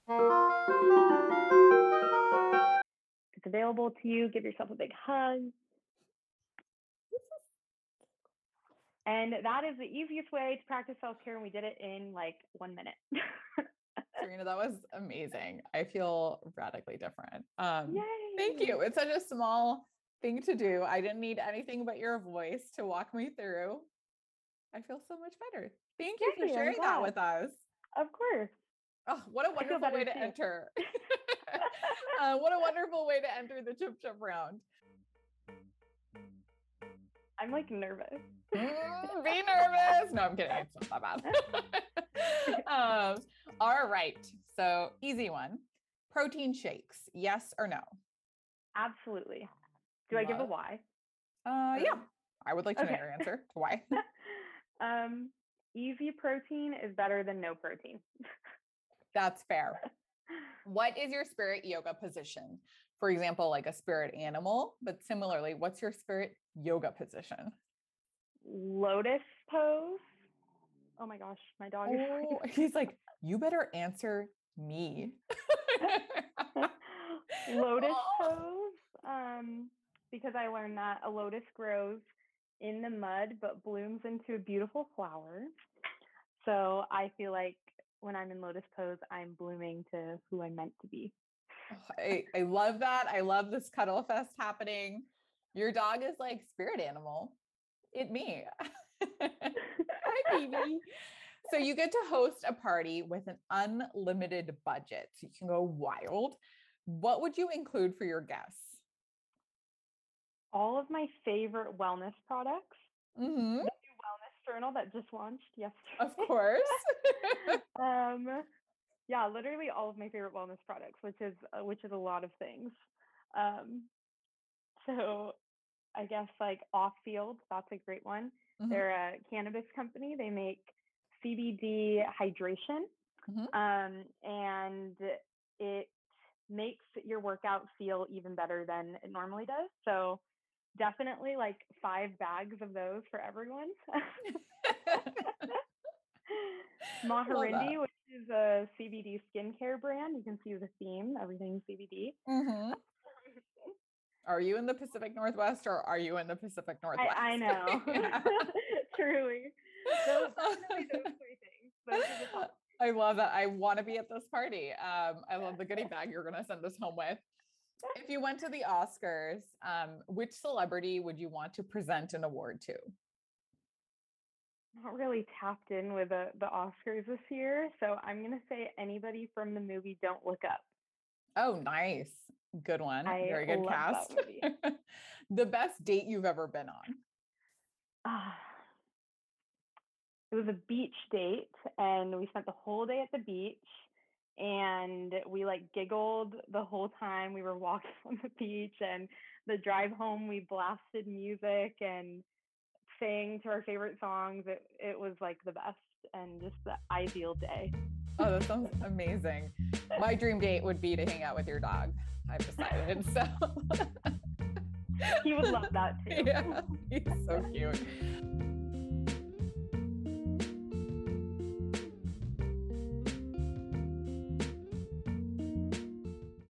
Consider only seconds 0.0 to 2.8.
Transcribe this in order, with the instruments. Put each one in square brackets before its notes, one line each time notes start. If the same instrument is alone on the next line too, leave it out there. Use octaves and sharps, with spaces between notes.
[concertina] A#3
[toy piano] A#4
[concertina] F4
F5
[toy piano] G4 [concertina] C5
[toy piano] F#4
[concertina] G4
[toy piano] F4
[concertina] D4 [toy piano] E4
[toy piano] F4 [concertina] F5
[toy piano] F#4 [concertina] C5
[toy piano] A#4 [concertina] G5
[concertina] D#5
[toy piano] B4
[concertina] A#4
[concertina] F#4 [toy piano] C5
[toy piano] B4 [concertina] G5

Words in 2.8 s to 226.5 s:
If it's available to you, give yourself a big hug. And that is the easiest way to practice self care. And we did it in like one minute. Serena, that was amazing. I feel radically different. Um, Yay. thank you. It's such a small thing to do. I didn't need anything but your voice to walk me through. I feel so much better. Thank you Yay, for sharing that with us. Of course. Oh, what a wonderful way to too. enter. uh, what a wonderful way to enter the chip chip round. I'm like nervous. Mm, be nervous. No, I'm kidding. It's not that bad. um, all right. So, easy one protein shakes, yes or no? Absolutely. Do I give a why? Uh, yeah, I would like to know your answer. To why? Um, easy protein is better than no protein. That's fair. What is your spirit yoga position? For example, like a spirit animal, but similarly, what's your spirit yoga position? Lotus pose. Oh my gosh, my dog is Oh, he's like, you better answer me. lotus Oh. pose. Um, because I learned that a lotus grows in the mud but blooms into a beautiful flower. So I feel like when I'm in lotus pose, I'm blooming to who I'm meant to be. I, I love that. I love this cuddle fest happening. Your dog is like spirit animal. It me. Hi, baby. So you get to host a party with an unlimited budget. So you can go wild. What would you include for your guests? All of my favorite wellness products. Mhm, Wellness journal that just launched yesterday. Of course. um yeah literally all of my favorite wellness products which is uh, which is a lot of things um so i guess like off field that's a great one Mhm. they're a cannabis company they make cbd hydration Mhm. um and it makes your workout feel even better than it normally does so definitely like five bags of those for everyone Maharindi, which is a CBD skincare brand. You can see the theme, everything CBD. Mhm. Are you in the Pacific Northwest or are you in the Pacific Northwest? I, I know. Truly. Those, those three things. Those are the top. I love that. I want to be at this party. Um, I love the goodie bag you're going to send us home with. If you went to the Oscars, um, which celebrity would you want to present an award to? Not really tapped in with the, the Oscars this year. So I'm going to say anybody from the movie Don't Look Up. Oh, nice. Good one. I Very good cast. the best date you've ever been on. Ah. it was a beach date and we spent the whole day at the beach and we like giggled the whole time we were walking on the beach and the drive home we blasted music and sang to our favorite songs it, it was like the best and just the ideal day Oh, that sounds amazing. My dream date would be to hang out with your dog. I've decided. So he would love that too yeah, he's so cute.